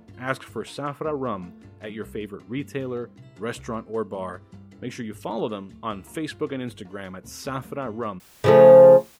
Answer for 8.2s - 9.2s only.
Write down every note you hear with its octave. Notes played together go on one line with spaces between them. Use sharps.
C#3 F3 A3